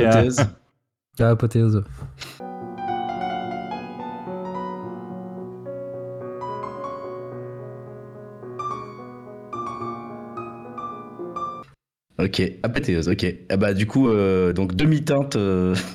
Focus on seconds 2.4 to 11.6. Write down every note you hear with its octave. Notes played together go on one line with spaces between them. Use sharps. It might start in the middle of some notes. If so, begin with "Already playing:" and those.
Already playing: F#3 B3 G5
A#2
G5
A#2 F#5
F5
F#3
F#5
F5
A#2
F5
B3 G#5
B3 A5
F#3
A#5
B3 B5
A#2
F#3
B2
C#4
B2
B2
B5
G#3
C6
C#4
C#6
B2
B2
G#3
G#3
G#3
B2
D6
G#3 C#6
B3
G#3
A#2 D6
C#6
A#2 D6
G#3
A#2 D#6
B3
D6
G#3
F3
D6